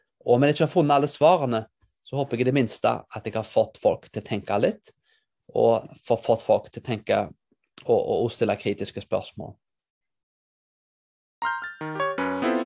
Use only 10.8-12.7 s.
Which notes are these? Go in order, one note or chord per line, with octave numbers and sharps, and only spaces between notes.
A#5 C6 F6 G6
F6 A6
D#3
G4 C#5
F#2 C#4 B4
B3 C4 E4 F4 A4 C5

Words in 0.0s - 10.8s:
Og om jeg ikke har funnet alle svarene, så håper jeg i det minste at jeg har fått folk til å tenke litt, og fått folk til å tenke og, og stille kritiske spørsmål.